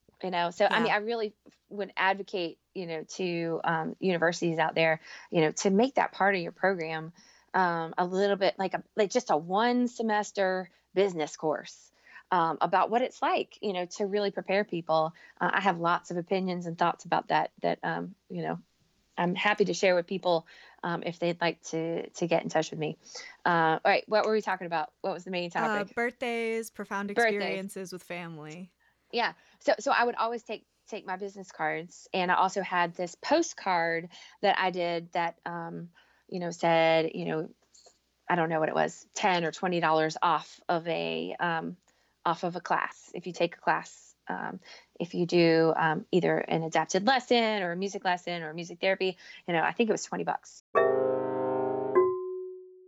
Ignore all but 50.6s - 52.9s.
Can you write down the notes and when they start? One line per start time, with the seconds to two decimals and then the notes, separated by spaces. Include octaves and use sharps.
50.75 G#2 C3 G#4 A#4 E5
51.95 F#4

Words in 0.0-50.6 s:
you know? So, yeah. I mean, I really would advocate, you know, to um, universities out there, you know, to make that part of your program um, a little bit like a like just a one semester business course um, about what it's like, you know, to really prepare people. Uh, I have lots of opinions and thoughts about that. That um, you know, I'm happy to share with people um, if they'd like to to get in touch with me. Uh, all right, what were we talking about? What was the main uh, topic? Uh, birthdays, profound experiences with family. Yeah. So so I would always take take my business cards, and I also had this postcard that I did that. Um, you know, said, you know, I don't know what it was, ten or twenty dollars off of a um, off of a class if you take a class. Um, if you do um, either an adapted lesson or a music lesson or music therapy, you know, I think it was twenty bucks.